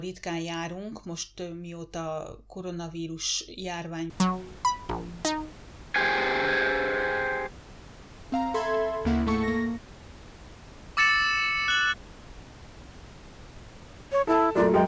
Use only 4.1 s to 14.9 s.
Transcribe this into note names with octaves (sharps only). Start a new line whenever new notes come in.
F#3
B5
A#1
D#4
G4 G#4 C5 G#5
C4 F5 A#5
A4 E5 B5 C6 G#6
D2 C#3 A#3 E4 F#5
G#2 A3 A4 C#6 C#7
A#3 A#6
D6 E6 A6 C#7 E7
F#6 F#7
C#5
E4 A4 A5
F#2 A#2 A3 D5
F#2 G#3 G5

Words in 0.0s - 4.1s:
ritkán járunk, most mióta koronavírus járvány